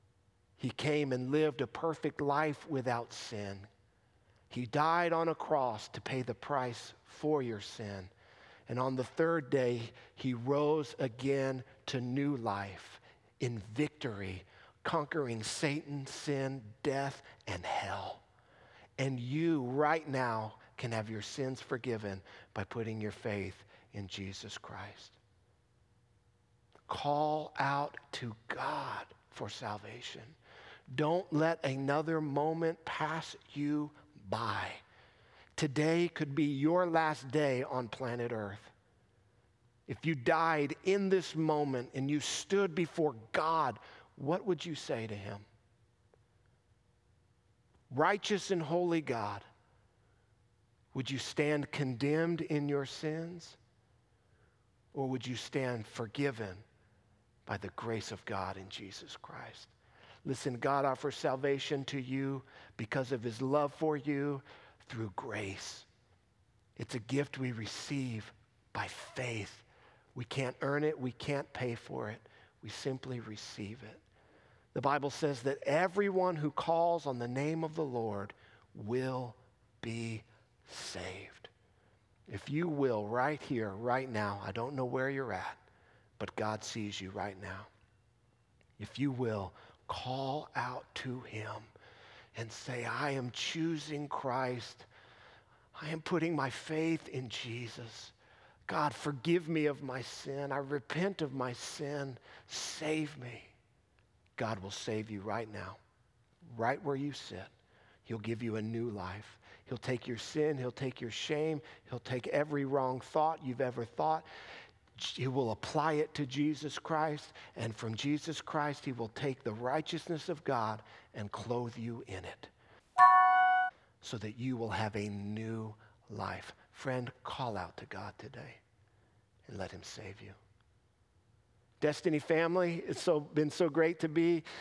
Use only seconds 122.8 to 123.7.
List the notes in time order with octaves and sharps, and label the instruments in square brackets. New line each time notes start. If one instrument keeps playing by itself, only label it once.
[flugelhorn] F#5 [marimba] B5 C#6 A6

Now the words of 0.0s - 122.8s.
He came and lived a perfect life without sin. He died on a cross to pay the price for your sin. And on the third day, he rose again to new life in victory, conquering Satan, sin, death, and hell. And you, right now, can have your sins forgiven by putting your faith in Jesus Christ. Call out to God for salvation. Don't let another moment pass you by. Today could be your last day on planet Earth. If you died in this moment and you stood before God, what would you say to Him? Righteous and holy God, would you stand condemned in your sins? Or would you stand forgiven by the grace of God in Jesus Christ? Listen, God offers salvation to you because of his love for you through grace. It's a gift we receive by faith. We can't earn it, we can't pay for it. We simply receive it. The Bible says that everyone who calls on the name of the Lord will be saved. If you will, right here, right now, I don't know where you're at, but God sees you right now. If you will, call out to Him and say, I am choosing Christ. I am putting my faith in Jesus. God, forgive me of my sin. I repent of my sin. Save me. God will save you right now, right where you sit. He'll give you a new life. He'll take your sin, He'll take your shame, He'll take every wrong thought you've ever thought. He will apply it to Jesus Christ, and from Jesus Christ, He will take the righteousness of God and clothe you in it